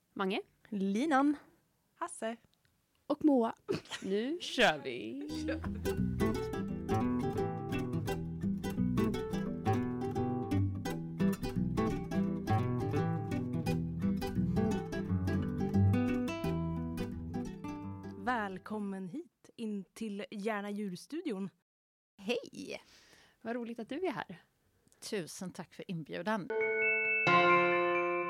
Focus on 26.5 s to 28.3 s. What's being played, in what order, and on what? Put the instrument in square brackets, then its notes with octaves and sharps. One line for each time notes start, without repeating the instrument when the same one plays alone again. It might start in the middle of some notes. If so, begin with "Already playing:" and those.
Already playing: [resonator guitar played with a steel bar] A3 [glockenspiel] F#6
[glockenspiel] C#7
E7
E7
[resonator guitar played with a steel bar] F3 [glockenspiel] C6
[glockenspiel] D7
A6
D7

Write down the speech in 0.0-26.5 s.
Mange. Linan. Hasse. Och Moa. Nu kör vi! Välkommen hit in till Järna djurstudion. Hej! Vad roligt att du är här. Tusen tack för inbjudan.